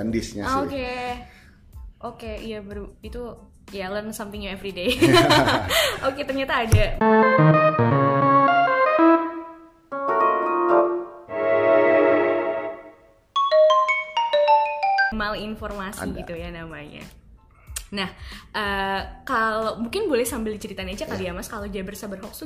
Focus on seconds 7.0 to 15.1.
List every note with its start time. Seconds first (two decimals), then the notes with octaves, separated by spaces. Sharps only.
7.01 A3
7.23 C5
7.38 D#3
7.54 D#5
7.79 A#2
7.91 C#3
8.22 C#4
8.48 F5
8.67 C5
8.86 D#5
8.99 E4
9.92 C#4
10.08 A3 F#4 A#4
10.20 A#3 F4 D#5
10.42 D#4 D#5
10.69 F3 G3 A3 F5
11.32 D#4 F4 G#4 A#4 C#5 E5
13.36 C#6
13.52 D#5
13.70 C6
13.89 C#7
14.17 A#5
14.33 D5
14.48 A5
14.66 D#7
14.83 G5
14.98 G6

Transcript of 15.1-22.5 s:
malinformasi ada. gitu ya namanya. Nah, uh, kalau mungkin boleh sambil diceritain aja kali ya Mas, kalau Jabar Sabar Hoax